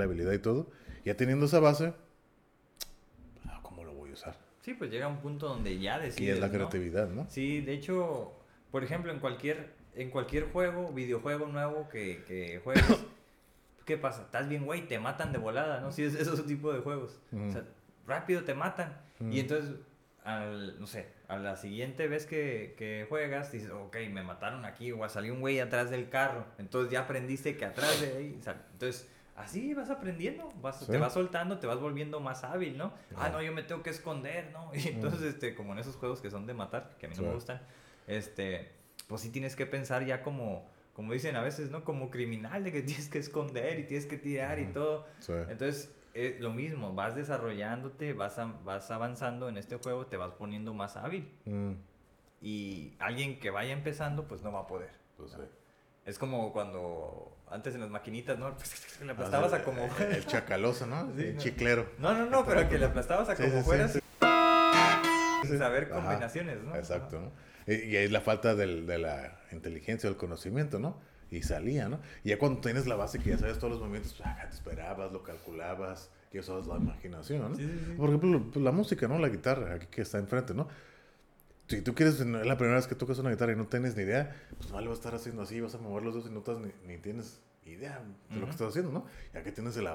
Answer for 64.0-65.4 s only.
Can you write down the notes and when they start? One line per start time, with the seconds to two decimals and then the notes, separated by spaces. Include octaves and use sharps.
64.22 E4 F5 D#6
64.72 E2 G2 B2
65.04 E4 B5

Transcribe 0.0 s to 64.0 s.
y la habilidad y todo. Ya teniendo esa base, ah, ¿cómo lo voy a usar? Sí, pues llega un punto donde ya decides, Aquí es la ¿no? creatividad, ¿no? Sí, de hecho, por ejemplo, en cualquier, en cualquier juego, videojuego nuevo que, que juegues, ¿qué pasa? Estás bien, güey, te matan de volada, ¿no? Si es esos tipo de juegos. O sea, rápido te matan. Y entonces, al, no sé, a la siguiente vez que, que juegas, dices, ok, me mataron aquí, o salió un güey atrás del carro. Entonces ya aprendiste que atrás de ahí, entonces... Así vas aprendiendo, vas, Sí. te vas soltando, te vas volviendo más hábil, ¿no? Ah, no, yo me tengo que esconder, ¿no? Y entonces, este, como en esos juegos que son de matar, que a mí no me gustan, este, pues sí tienes que pensar ya como, como dicen a veces, ¿no? Como criminal de que tienes que esconder y tienes que tirar y todo. Entonces, es lo mismo, vas desarrollándote, vas, a- vas avanzando en este juego, te vas poniendo más hábil. Mm, Y alguien que vaya empezando, pues no va a poder. pues sí. Es como cuando antes en las maquinitas, ¿no? Le aplastabas a como... El, el chacaloso, ¿no? Sí, el no. chiclero. No, no, no, pero que le aplastabas a como sí, sí, fuera sí,